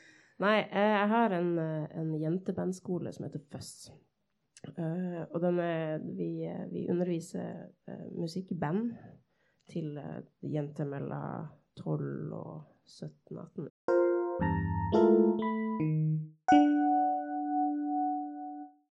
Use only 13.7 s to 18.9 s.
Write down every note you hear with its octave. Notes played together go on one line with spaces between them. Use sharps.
F4 A#4 C5 F5
E2 G2 A5 A#5
G#3 A3 E4 F4 A4 A#4
A3 B5
D#3
D4 F#5